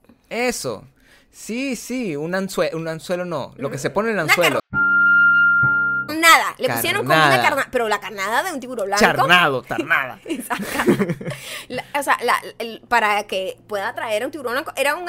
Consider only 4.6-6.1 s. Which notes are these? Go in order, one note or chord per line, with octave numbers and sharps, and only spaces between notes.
C3 G3 D4 F6
C3 G3 D4